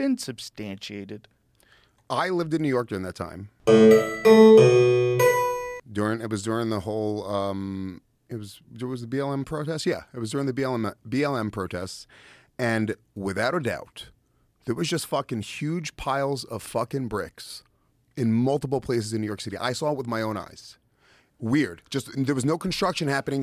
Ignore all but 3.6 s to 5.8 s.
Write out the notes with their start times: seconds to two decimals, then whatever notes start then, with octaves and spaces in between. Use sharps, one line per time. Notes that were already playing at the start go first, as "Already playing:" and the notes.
3.68 A2
3.91 E5
4.25 A3
4.58 B2
5.20 B4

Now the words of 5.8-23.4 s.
During it was during the whole um, It was it was the BLM protests. Yeah, it was during the BLM BLM protests, and without a doubt, there was just fucking huge piles of fucking bricks in multiple places in New York City. I saw it with my own eyes. Weird. Just there was no construction happening.